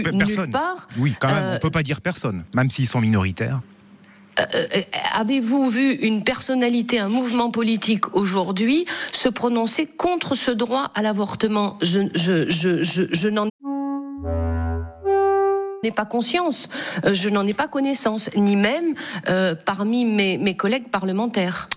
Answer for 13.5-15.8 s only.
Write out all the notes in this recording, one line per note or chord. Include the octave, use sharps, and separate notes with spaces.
C#4
E2
G4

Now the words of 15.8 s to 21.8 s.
ai pas conscience, je n'en ai pas connaissance, ni même parmi mes, mes, collègues parlementaires.